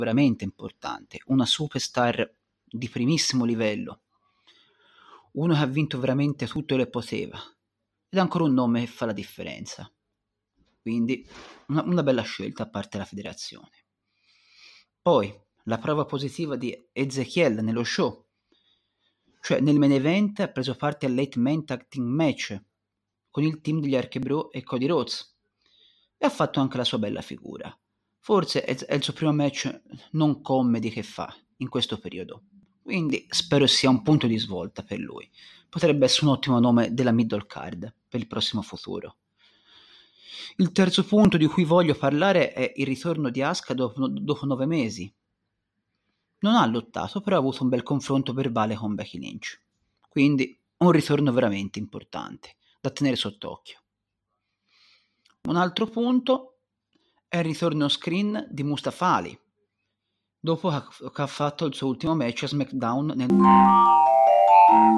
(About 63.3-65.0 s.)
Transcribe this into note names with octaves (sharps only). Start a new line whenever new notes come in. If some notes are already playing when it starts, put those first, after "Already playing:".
Already playing: G3 C4 F4
C6
G5 A#5
A#5 D6
G5 A#5
E5 G5
D5 F5
G5
F5 A5
A3 E4 G5 A#5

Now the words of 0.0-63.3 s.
veramente importante, una superstar di primissimo livello, uno che ha vinto veramente tutto e poteva, ed ancora un nome che fa la differenza. Quindi una, una bella scelta a parte la federazione. Poi la prova positiva di Ezekiel nello show, cioè nel main event ha preso parte al late man tag team match con il team degli Archebro e Cody Rhodes e ha fatto anche la sua bella figura. Forse è il suo primo match non comedy che fa in questo periodo, quindi spero sia un punto di svolta per lui. Potrebbe essere un ottimo nome della middle card per il prossimo futuro. Il terzo punto di cui voglio parlare è il ritorno di Asuka dopo, dopo nove mesi. Non ha lottato, però ha avuto un bel confronto verbale con Becky Lynch. Quindi un ritorno veramente importante, da tenere sott'occhio. Un altro punto è il ritorno screen di Mustafa Ali, dopo che ha fatto il suo ultimo match a SmackDown nel,